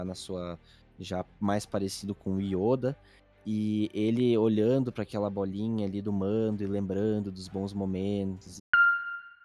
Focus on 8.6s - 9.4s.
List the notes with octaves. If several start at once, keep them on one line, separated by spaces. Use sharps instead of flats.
F6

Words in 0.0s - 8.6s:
na sua. já mais parecido com o Yoda. E ele olhando para aquela bolinha ali do mando e lembrando dos bons momentos.